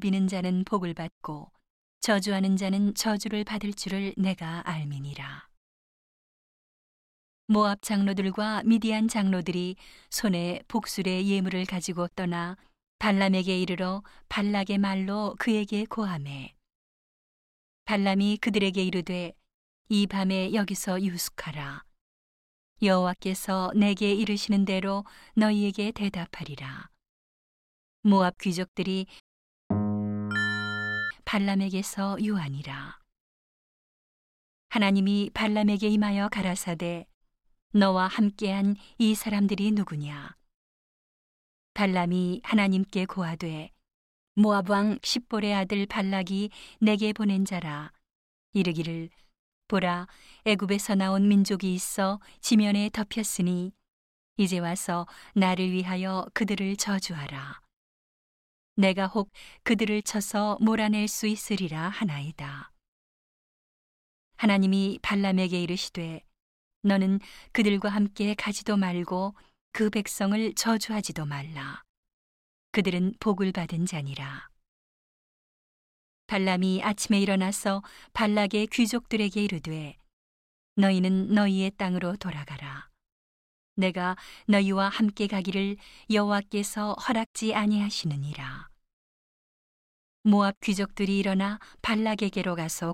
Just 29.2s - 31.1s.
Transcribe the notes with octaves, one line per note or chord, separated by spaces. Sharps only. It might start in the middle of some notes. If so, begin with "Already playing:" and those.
G#2
F6 A6